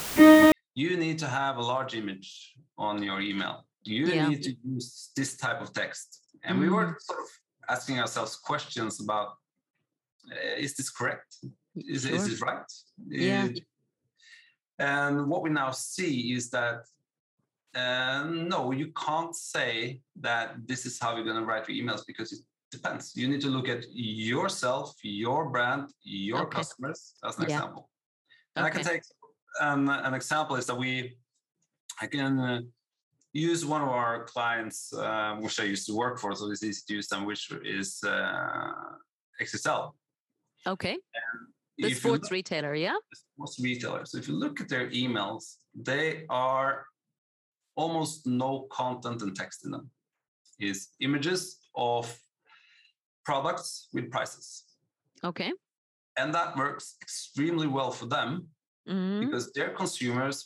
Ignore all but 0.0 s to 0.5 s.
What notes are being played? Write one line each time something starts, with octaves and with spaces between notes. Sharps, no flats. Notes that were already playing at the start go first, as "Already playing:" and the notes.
D#4